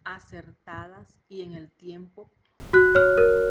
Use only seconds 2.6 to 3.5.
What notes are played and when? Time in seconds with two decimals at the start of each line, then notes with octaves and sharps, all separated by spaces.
2.73 F#4 F#6
2.95 C#5 F6
3.18 A#4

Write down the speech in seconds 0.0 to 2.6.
acertadas y en el tiempo